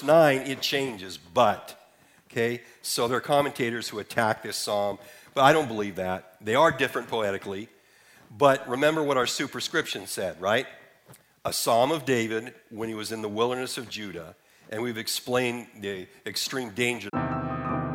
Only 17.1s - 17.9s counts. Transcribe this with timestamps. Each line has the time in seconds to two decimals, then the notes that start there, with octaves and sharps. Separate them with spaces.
17.13 E2 C3 D#3 E6
17.31 E6
17.50 D#6
17.65 D#6
17.69 E2 C3 D#3 D6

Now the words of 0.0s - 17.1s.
9, it changes, but. Okay? So there are commentators who attack this psalm, but I don't believe that. They are different poetically. But remember what our superscription said, right? A psalm of David when he was in the wilderness of Judah, and we've explained the extreme danger